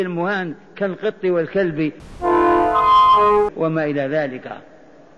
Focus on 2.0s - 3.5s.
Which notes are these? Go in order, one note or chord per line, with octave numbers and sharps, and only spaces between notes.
B3 D#4 F4 A4 B4 E5
C6 D#6
G#3 G#4